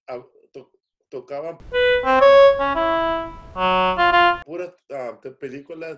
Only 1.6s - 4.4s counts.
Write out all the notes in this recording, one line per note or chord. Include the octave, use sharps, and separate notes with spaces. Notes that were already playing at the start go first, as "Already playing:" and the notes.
B4
C4
C#5
C#4
E4
F#3
F4
F4